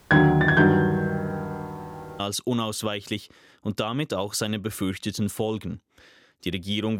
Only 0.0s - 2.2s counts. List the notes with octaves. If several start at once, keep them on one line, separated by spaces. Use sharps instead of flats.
D#2 D3 F#3 G#6
A6
G#6
G2 D#3 F#3 G6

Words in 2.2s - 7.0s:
als unausweichlich und damit auch seine befürchteten Folgen. Die Regierung